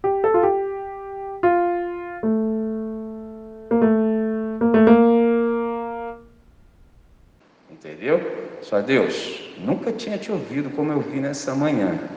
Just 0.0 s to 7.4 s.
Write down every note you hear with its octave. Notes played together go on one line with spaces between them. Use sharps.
G4
A4
F4
G4
F4
A3
A#3
A3
A#3
A3
A#3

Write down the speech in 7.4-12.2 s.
Entendeu? Só Deus, nunca tinha te ouvido como eu vi nessa manhã.